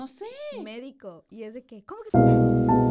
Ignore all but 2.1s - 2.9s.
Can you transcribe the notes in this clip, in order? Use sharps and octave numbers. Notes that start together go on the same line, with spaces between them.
C2 B2 G#3 F5
B2 G#3 A5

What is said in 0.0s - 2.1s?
No sé. médico y es de que, ¿cómo que